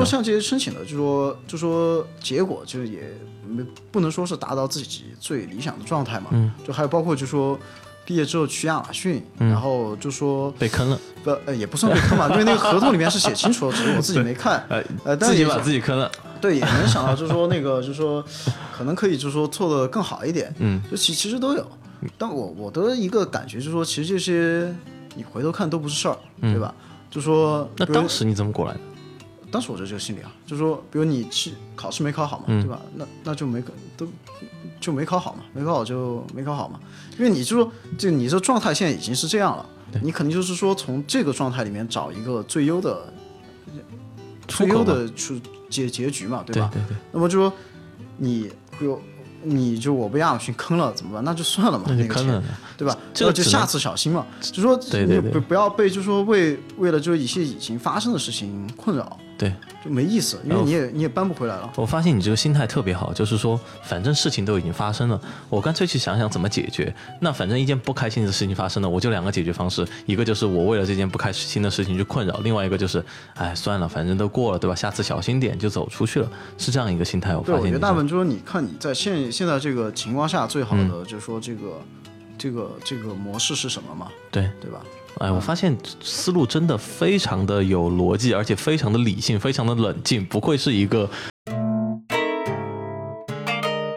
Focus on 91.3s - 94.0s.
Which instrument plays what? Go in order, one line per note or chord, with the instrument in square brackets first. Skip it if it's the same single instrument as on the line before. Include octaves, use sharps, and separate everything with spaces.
[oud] A#2 A3
[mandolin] A3 E4 A#5 [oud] C4 D#4 A#4
[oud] G#2 C#3 G4
D3 G#3
[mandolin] A#3 D6
A#4 D#5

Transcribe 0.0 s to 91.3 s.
像这些申请的，就说就说结果就是也没不能说是达到自己最理想的状态嘛。嗯，就还有包括就说毕业之后去亚马逊，然后就说被坑了，不呃也不算被坑吧，因为那个合同里面是写清楚了，只是我自己没看。呃呃，但自己把自己坑了。对，也能想到，就是说那个，就是说，可能可以，就是说做的更好一点。嗯，就其其实都有，但我我的一个感觉就是说，其实这些你回头看都不是事儿，对吧？就说嗯那当时你怎么过来的？当时我就这个心理啊，就说，比如你去考试没考好嘛，嗯对吧？那那就没考都就没考好嘛，没考好就没考好嘛，因为你就说，就你这状态现在已经是这样了，你肯定就是说从这个状态里面找一个最优的最优的出结结局嘛，对吧？对对对，那么就说你比如你就我被亚马逊坑了怎么办？那就算了嘛，那那个钱。对吧？这个就下次小心嘛。就说不不要被就说为为了就是一些已经发生的事情困扰，对，就没意思，因为你也你也搬不回来了。我发现你这个心态特别好，就是说，反正事情都已经发生了，我干脆去想想怎么解决。那反正一件不开心的事情发生了，我就两个解决方式，一个就是我为了这件不开心的事情去困扰，另外一个就是，哎，算了，反正都过了，对吧？下次小心点就走出去了，是这样一个心态。我对，发现你是我觉得大部分就是你看你在现现在这个情况下最好的就是说这个这个这个模式是什么嘛，对。对吧？哎，我发现思路真的非常的有逻辑，而且非常的理性，非常的冷静，不愧是一个